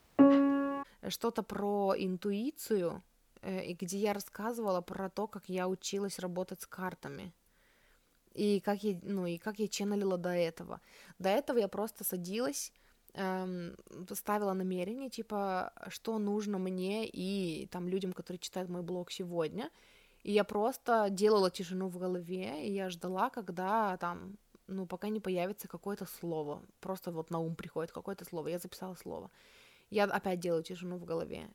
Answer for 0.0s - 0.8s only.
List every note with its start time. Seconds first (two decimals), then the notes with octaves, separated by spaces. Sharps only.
0.19 C#4